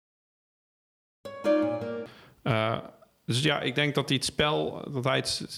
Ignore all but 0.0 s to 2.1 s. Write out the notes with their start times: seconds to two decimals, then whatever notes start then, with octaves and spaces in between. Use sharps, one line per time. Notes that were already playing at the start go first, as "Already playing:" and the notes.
1.25 C#5
1.44 D#4 F4 C#5 D5 F5
1.62 A#2
1.81 A#3